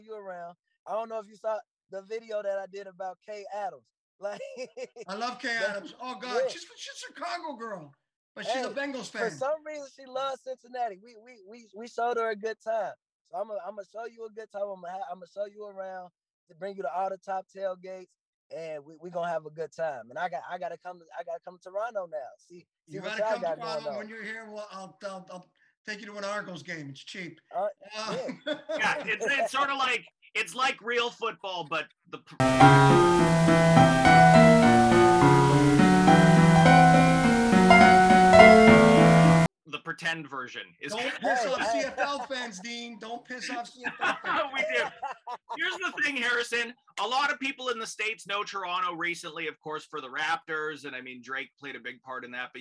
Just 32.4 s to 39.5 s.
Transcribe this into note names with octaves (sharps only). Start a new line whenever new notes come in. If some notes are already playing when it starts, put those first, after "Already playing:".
Already playing: C3
C#3 G5
F3
E3
E3
C3 G5
E3 F#5
A#3 E5
A#2 F#5
F3 F#5
C#3
D3
F#3
E3 G5
E3
G5
C4 F#5
C4
A#3
F#3
F5
F#3 F#5
F#3 F#5
E5
A3 F5
E2
E3
E3